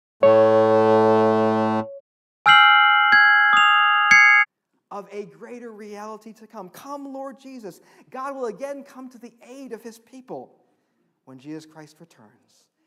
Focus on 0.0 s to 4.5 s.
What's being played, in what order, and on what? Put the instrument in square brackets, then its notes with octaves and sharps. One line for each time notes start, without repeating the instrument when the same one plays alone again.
[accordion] A2 A3 [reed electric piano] C#5
[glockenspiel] G#5 E6 F6 G6 C7 F#7
G#6
D#6 F7
G#6 C7 C#7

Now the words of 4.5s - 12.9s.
of a greater reality to come. Come, Lord Jesus. God will again come to the aid of his people when Jesus Christ returns